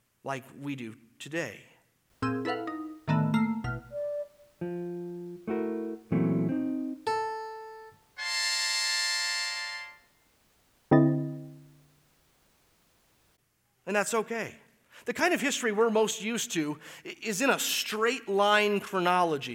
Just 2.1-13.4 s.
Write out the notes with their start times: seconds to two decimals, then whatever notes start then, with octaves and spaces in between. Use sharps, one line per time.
2.22 A#2 C4 G#4 E6
2.45 E4 A4 B4 F5 F#5
2.67 D#4
3.08 A2 D3 D#3 A3 B3
3.34 A3 A#3 A#5 C7
3.64 A1 B2 F6
3.92 D5
4.61 F3
5.47 A3 E4 F#4 A#4
6.12 A#2 E3 F#3 A3 C4 C#4
6.49 C4 D#4
7.07 A4
8.19 C#5 D5 F5 A5 A#5 C6
10.91 D3 C4 E4 D#5 A6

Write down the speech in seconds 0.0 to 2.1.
like we do today.